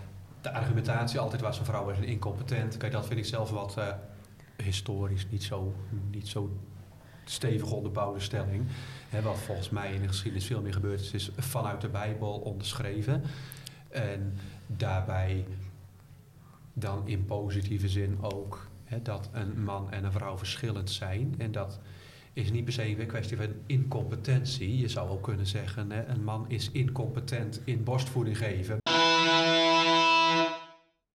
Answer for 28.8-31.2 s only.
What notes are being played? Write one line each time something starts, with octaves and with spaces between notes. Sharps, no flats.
E4 B4